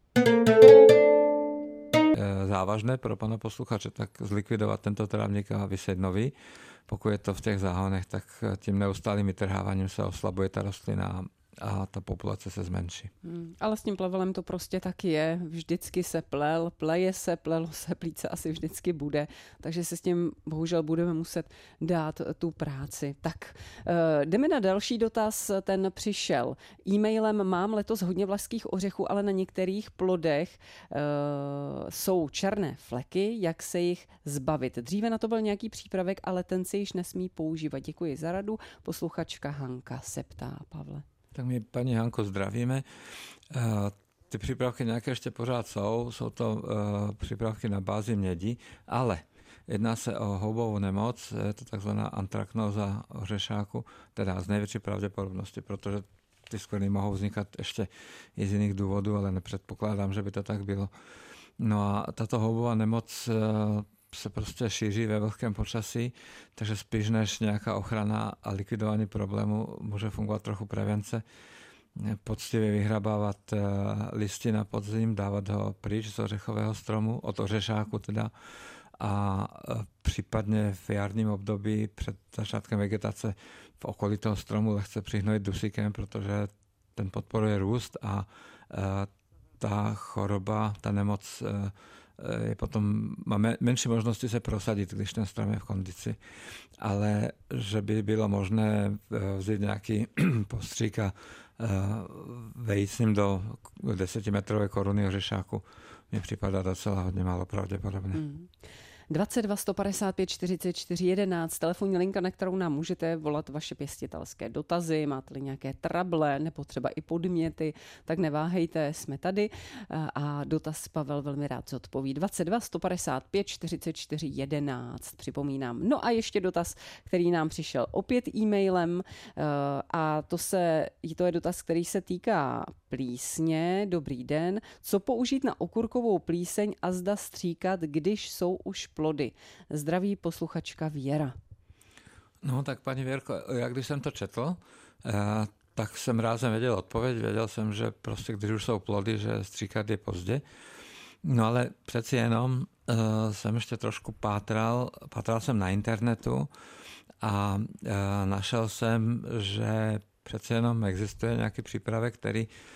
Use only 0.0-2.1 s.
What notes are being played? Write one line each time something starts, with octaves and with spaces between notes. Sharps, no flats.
B3
A#3
A3
C4
C#4
D4
D#4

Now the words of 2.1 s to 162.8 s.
závažné pro pana posluchače, tak zlikvidovat tento trávník a vyset nový pokud je to v těch záhonech, tak tím neustálým vytrháváním se oslabuje ta rostlina a ta populace se zmenší. Hmm, ale s tím plevelem to prostě tak je. Vždycky se plel, pleje se, plelo se, plíce asi vždycky bude. Takže se s tím bohužel budeme muset dát tu práci. Tak uh, jdeme na další dotaz. Ten přišel e-mailem. Mám letos hodně vlašských ořechů, ale na některých plodech uh, jsou černé fleky. Jak se jich zbavit? Dříve na to byl nějaký přípravek, ale ten se již nesmí používat. Děkuji za radu. Posluchačka Hanka se ptá, Pavle. Tak my paní Hanko zdravíme. Eh, ty přípravky nějaké ještě pořád jsou, jsou to eh, přípravky na bázi mědi, ale jedná se o houbovou nemoc, je to takzvaná antraknoza ořešáku, teda z největší pravděpodobnosti, protože ty skvrny mohou vznikat ještě i z jiných důvodů, ale nepředpokládám, že by to tak bylo. No a tato houbová nemoc eh, se prostě šíří ve vlhkém počasí, takže spíš než nějaká ochrana a likvidování problému může fungovat trochu prevence. Poctivě vyhrabávat eh, listy na podzim, dávat ho pryč z ořechového stromu, od ořešáku teda, a eh, případně v jarním období před začátkem vegetace v okolí toho stromu lehce přihnojit dusíkem, protože ten podporuje růst a eh, ta choroba, ta nemoc potom, má menší možnosti se prosadit, když ten strom je v kondici. Ale že by bylo možné vzít nějaký postřík a vejít s ním do desetimetrové koruny ořešáku, mi připadá docela hodně málo pravděpodobné. Mm. 22 155 44 11, telefonní linka, na kterou nám můžete volat vaše pěstitelské dotazy, máte-li nějaké trable nebo třeba i podměty, tak neváhejte, jsme tady a dotaz Pavel velmi rád zodpoví. 22 155 44 11, připomínám. No a ještě dotaz, který nám přišel opět e-mailem eh, a to, se, to je dotaz, který se týká plísně. Dobrý den. Co použít na okurkovou plíseň a zda stříkat, když jsou už plody? Zdraví posluchačka Věra. No tak paní Věrko, jak když jsem to četl, eh, tak jsem rázem věděl odpověď. Věděl jsem, že prostě když už jsou plody, že stříkat je pozdě. No ale přeci jenom uh, jsem ještě trošku pátral, pátral jsem na internetu a uh, našel jsem, že přece jenom existuje nějaký přípravek, který